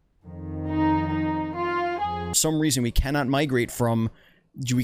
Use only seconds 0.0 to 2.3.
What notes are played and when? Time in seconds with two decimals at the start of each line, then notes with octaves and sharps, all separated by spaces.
0.24 F2 D#3
0.67 D#4
1.11 D#4
1.55 F4
1.99 F2 F3 G#4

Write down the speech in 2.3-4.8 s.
some reason we cannot migrate from. We